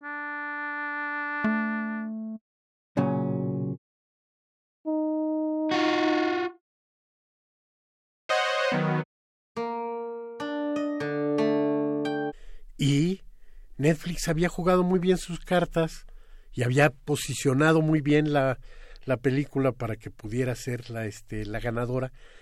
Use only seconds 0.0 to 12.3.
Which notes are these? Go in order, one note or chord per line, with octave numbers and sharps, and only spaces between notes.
D4
A3
B1 A#2 C#3 F#3 C#4
D#4
F4 F#4
C5 C#5 D#5 F#5
D#3 F#3 B3
A#3
D4
D#5
D3
A3
G5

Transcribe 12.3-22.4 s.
y Netflix había jugado muy bien sus cartas y había posicionado muy bien la, la película para que pudiera ser la, este, la ganadora.